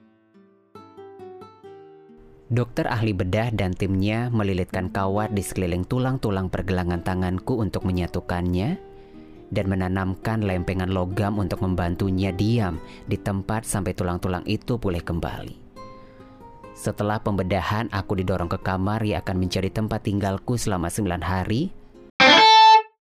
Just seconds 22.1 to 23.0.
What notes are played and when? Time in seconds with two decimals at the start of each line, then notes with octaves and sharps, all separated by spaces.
22.21 C4
22.27 D4
22.32 E4
22.38 A4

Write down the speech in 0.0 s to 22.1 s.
Dokter ahli bedah dan timnya melilitkan kawat di sekeliling tulang-tulang pergelangan tanganku untuk menyatukannya dan menanamkan lempengan logam untuk membantunya diam di tempat sampai tulang-tulang itu pulih kembali. Setelah pembedahan, aku didorong ke kamar yang akan menjadi tempat tinggalku selama 9 hari,